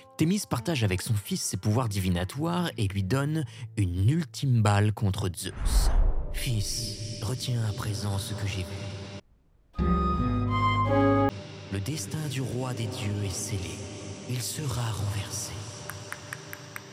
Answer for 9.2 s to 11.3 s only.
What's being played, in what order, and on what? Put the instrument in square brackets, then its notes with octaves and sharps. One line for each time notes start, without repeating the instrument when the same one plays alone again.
[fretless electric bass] C#2 F3 G3 [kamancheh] D#6
[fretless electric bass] G#1 B2
[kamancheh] C6
C#4 G#4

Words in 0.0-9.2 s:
Thémis partage avec son fils ses pouvoirs divinatoires et lui donne une ultime balle contre Zeus. Fils, retiens à présent ce que j'ai vu.